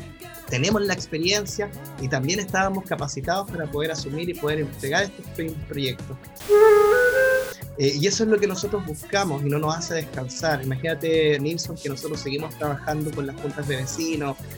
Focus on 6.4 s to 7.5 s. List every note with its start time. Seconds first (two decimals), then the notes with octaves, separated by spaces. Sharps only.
6.49 G#4
6.61 A4
6.70 G#4
6.92 B4
7.12 C5